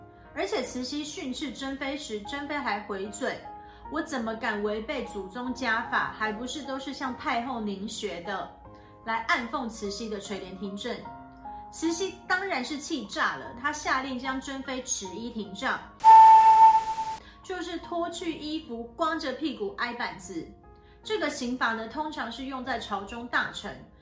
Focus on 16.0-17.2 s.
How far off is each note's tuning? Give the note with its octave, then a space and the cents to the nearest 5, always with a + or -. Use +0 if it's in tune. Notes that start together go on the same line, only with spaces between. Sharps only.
A5 +15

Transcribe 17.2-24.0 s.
就是脱去衣服，光着屁股挨板子。这个刑罚呢，通常是用在朝中大臣。